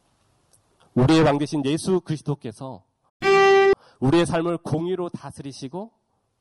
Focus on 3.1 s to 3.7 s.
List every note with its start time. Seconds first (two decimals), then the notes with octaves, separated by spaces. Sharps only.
3.23 G4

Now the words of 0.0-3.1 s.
우리의 왕 되신 예수 그리스도께서